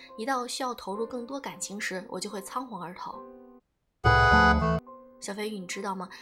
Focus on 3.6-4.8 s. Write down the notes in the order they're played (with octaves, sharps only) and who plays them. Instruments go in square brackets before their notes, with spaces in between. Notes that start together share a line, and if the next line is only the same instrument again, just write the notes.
[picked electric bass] C2 A2 [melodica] G#4 B4 F#5
[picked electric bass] D2 F3 A3
[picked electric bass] E3 [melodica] A3